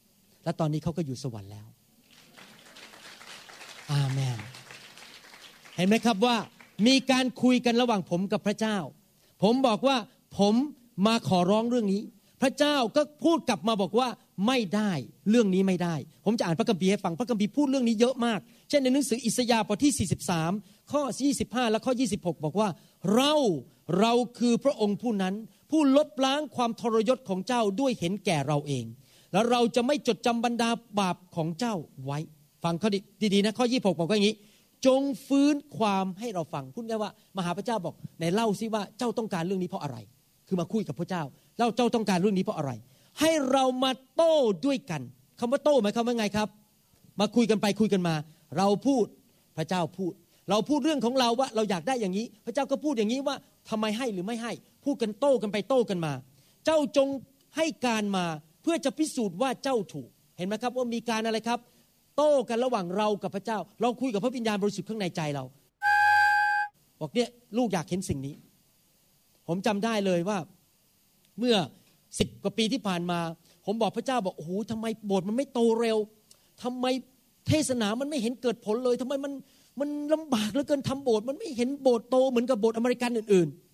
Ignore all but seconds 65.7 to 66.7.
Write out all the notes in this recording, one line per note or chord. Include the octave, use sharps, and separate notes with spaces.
G#5 G6